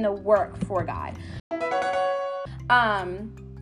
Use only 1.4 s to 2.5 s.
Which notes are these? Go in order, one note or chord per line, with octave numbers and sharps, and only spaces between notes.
E4
B4 E5
C#5 F#5
C#5 F#5
C#5 F#5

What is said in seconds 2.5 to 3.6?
Um,